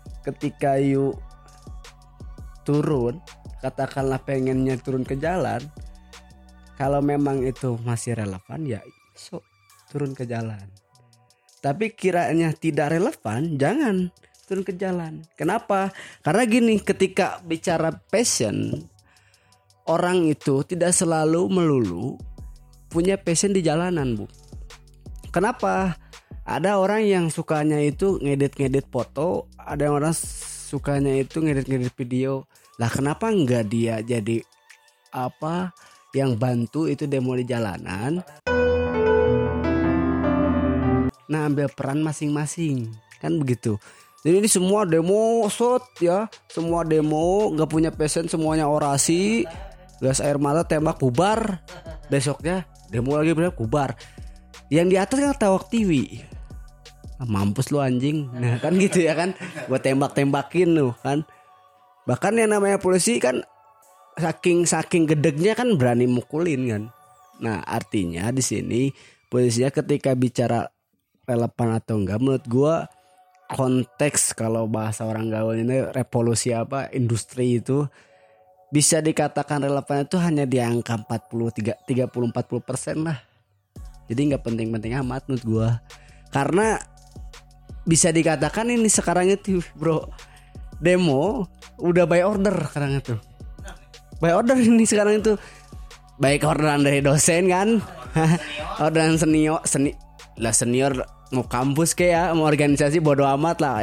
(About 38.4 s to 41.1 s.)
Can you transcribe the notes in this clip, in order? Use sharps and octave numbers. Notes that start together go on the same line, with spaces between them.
E2 B4
E2
E2
A4
E2 B4
B2
E2
C3 E4
F3
C3
F3 D4
E2
C3
B2 G4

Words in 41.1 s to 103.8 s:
nah ambil peran masing-masing. Kan begitu. Jadi ini semua demo shot ya, semua demo nggak punya passion semuanya orasi, gas air mata tembak bubar. Besoknya demo lagi bener bubar. Yang di atas kan tawak TV. Ah, mampus lu anjing. Nah, kan gitu ya kan. Gua tembak-tembakin lu kan. Bahkan yang namanya polisi kan saking saking gedegnya kan berani mukulin kan. Nah, artinya di sini polisinya ketika bicara relevan atau enggak menurut gua konteks kalau bahasa orang gaul ini revolusi apa industri itu bisa dikatakan relevan itu hanya di angka 43 30 40 persen lah jadi nggak penting-penting amat menurut gua. Karena bisa dikatakan ini sekarang itu bro demo udah by order sekarang itu. By order ini sekarang itu. Baik orderan dari dosen kan? Orderan senior seni lah senior mau kampus kayak ya mau organisasi bodo amat lah.